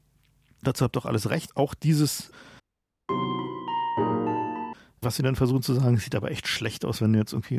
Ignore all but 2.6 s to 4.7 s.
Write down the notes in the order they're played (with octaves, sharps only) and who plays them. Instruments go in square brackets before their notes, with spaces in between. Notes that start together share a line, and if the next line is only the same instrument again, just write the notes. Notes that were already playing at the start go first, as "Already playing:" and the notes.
[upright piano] C3 D#3 F#3 B3 E4 [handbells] C6
[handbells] B5
A#5
[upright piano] A#2 F#3 A#3 D#4 G#4 [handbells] B5
[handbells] A5
B5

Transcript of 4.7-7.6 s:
Was sie dann versuchen zu sagen, sieht aber echt schlecht aus, wenn du jetzt irgendwie